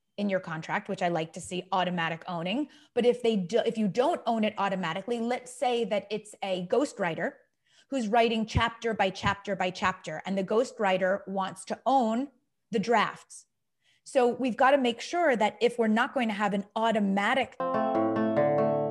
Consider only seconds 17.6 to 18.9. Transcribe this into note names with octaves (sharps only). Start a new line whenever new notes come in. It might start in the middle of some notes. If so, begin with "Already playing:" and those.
Already playing: F3 C4
A3
A2
A3
D3
A3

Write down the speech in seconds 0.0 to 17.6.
in your contract, which I like to see automatic owning, but if they do, if you don't own it automatically, let's say that it's a ghostwriter who's writing chapter by chapter by chapter, and the ghostwriter wants to own the drafts. So we've got to make sure that if we're not going to have an automatic